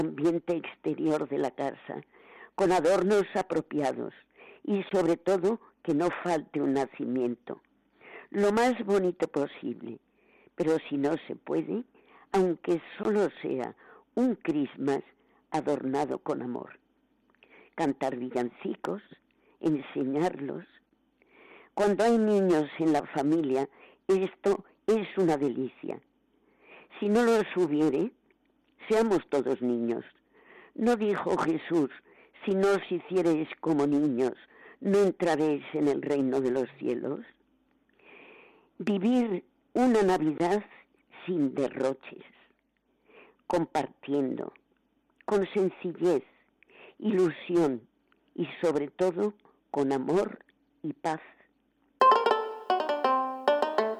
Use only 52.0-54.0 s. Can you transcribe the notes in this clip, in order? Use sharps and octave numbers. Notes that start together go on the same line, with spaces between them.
C5
A4
A#4
A#4
A4
F#4
D#4
D4
C4
D4
D#4
A3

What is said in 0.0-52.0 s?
ambiente exterior de la casa, con adornos apropiados y sobre todo que no falte un nacimiento, lo más bonito posible, pero si no se puede, aunque solo sea un Christmas adornado con amor. Cantar villancicos, enseñarlos. Cuando hay niños en la familia, esto es una delicia. Si no los hubiere, seamos todos niños. ¿No dijo Jesús, si no os hiciereis como niños, no entraréis en el reino de los cielos? Vivir una Navidad sin derroches, compartiendo, con sencillez, ilusión y sobre todo con amor y paz.